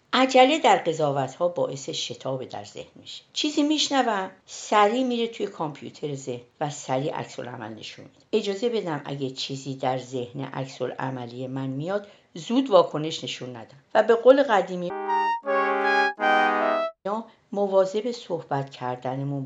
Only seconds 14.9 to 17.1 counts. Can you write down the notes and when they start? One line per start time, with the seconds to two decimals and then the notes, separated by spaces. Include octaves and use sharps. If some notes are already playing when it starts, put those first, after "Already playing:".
Already playing: G#3 D#4 G4
15.06 A#5
15.44 G#3 C#4 G4 C#5
15.82 G#5
16.20 G#3 B3 D#4 G4 G5
16.58 E5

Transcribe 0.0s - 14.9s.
عجله در قضاوت ها باعث شتاب در ذهن میشه. چیزی میشنوم سریع میره توی کامپیوتر ذهن و سریع عکس عمل نشون میده. اجازه بدم اگه چیزی در ذهن عکس عملی من میاد زود واکنش نشون ندم. و به قول قدیمی